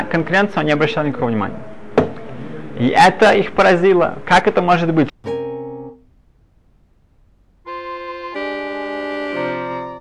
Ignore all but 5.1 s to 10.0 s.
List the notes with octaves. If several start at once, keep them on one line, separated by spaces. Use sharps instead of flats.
C3 C#4 A#4 B4 G#5
F4 C5
G#3 D4 G4
C3 F3 D5 A#5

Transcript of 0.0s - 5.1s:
конкуренцию он не обращал никакого внимания. И это их поразило. Как это может быть,